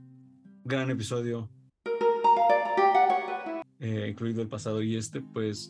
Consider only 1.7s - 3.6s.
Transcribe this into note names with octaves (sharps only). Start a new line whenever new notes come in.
A#4
A#4
A#5
F5
D5
A#5
G4
F#5
C#5
B4
E4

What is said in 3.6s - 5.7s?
eh, incluido el pasado y este, pues